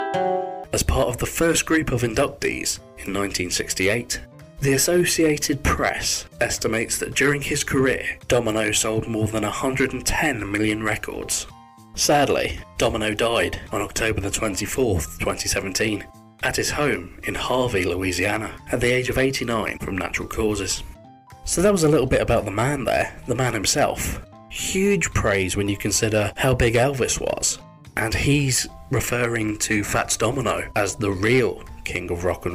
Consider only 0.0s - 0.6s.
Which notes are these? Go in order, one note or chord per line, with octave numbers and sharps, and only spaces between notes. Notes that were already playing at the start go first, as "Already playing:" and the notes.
Already playing: E4 G4
F#3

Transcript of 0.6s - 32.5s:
as part of the first group of inductees in 1968. The Associated Press estimates that during his career, Domino sold more than 110 million records. Sadly, Domino died on October the 24th, 2017, at his home in Harvey, Louisiana, at the age of 89 from natural causes. So that was a little bit about the man there, the man himself. Huge praise when you consider how big Elvis was, and he's referring to Fats Domino as the real king of rock and